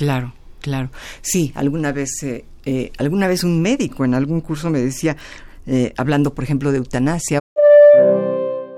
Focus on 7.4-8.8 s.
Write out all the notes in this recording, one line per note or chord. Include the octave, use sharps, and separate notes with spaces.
D5
C3 E3 G3 C5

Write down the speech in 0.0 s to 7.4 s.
Claro. Claro, sí, alguna vez, eh, alguna vez un médico en algún curso me decía, eh, hablando, por ejemplo, de eutanasia.